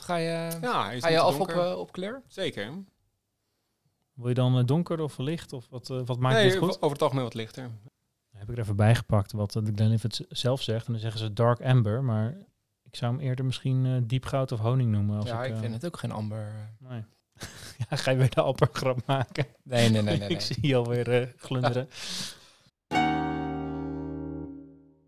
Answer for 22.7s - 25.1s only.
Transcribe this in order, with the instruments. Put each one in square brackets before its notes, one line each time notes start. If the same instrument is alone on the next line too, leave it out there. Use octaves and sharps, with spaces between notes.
[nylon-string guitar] D#2 C#4 D#4 F#5